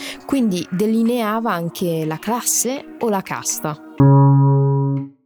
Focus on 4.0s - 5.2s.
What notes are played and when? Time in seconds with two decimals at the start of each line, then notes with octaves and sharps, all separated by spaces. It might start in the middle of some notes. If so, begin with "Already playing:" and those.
Already playing: C#3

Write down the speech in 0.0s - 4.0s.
Quindi delineava anche la classe o la casta.